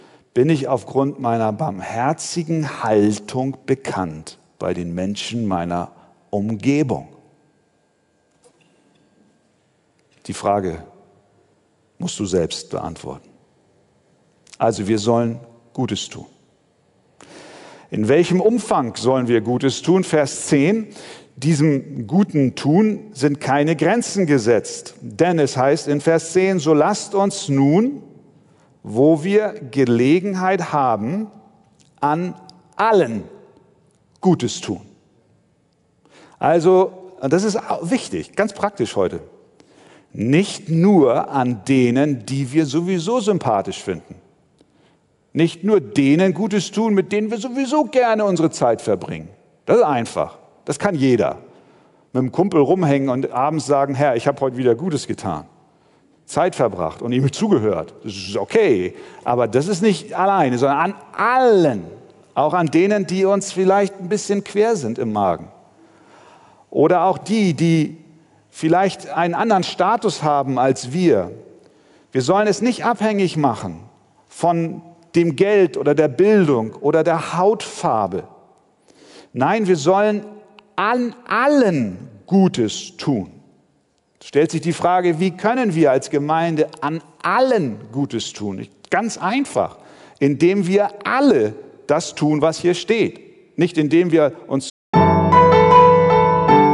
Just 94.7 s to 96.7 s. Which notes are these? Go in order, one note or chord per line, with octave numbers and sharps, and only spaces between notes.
F#2 E3 G3 A4 A5
B4 B5
A4 A5
B4 B5
A4 A5
D3 G3 A4 A5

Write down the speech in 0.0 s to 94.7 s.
bin ich aufgrund meiner barmherzigen Haltung bekannt bei den Menschen meiner Umgebung? Die Frage musst du selbst beantworten. Also wir sollen Gutes tun. In welchem Umfang sollen wir Gutes tun? Vers 10. Diesem guten Tun sind keine Grenzen gesetzt. Denn es heißt in Vers 10, so lasst uns nun, wo wir Gelegenheit haben, an allen Gutes tun. Also, das ist wichtig, ganz praktisch heute. Nicht nur an denen, die wir sowieso sympathisch finden. Nicht nur denen Gutes tun, mit denen wir sowieso gerne unsere Zeit verbringen. Das ist einfach. Das kann jeder. Mit dem Kumpel rumhängen und abends sagen, Herr, ich habe heute wieder Gutes getan. Zeit verbracht und ihm zugehört. Das ist okay. Aber das ist nicht alleine, sondern an allen. Auch an denen, die uns vielleicht ein bisschen quer sind im Magen. Oder auch die, die vielleicht einen anderen Status haben als wir. Wir sollen es nicht abhängig machen von dem Geld oder der Bildung oder der Hautfarbe. Nein, wir sollen an allen Gutes tun. Stellt sich die Frage, wie können wir als Gemeinde an allen Gutes tun? Ganz einfach, indem wir alle das tun, was hier steht. Nicht indem wir uns